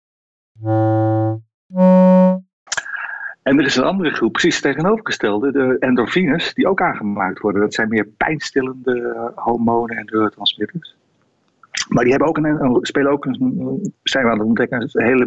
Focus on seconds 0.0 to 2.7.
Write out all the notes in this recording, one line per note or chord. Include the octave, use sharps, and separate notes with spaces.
A2
F#3